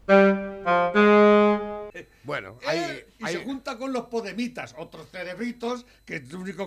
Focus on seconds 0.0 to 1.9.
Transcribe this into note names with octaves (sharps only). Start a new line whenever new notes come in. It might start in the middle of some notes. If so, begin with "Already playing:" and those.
G3
F3
G#3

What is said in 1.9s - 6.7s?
Bueno, Eh, hay, y hay- se junta con los podemitas, otros cerebritos, que lo único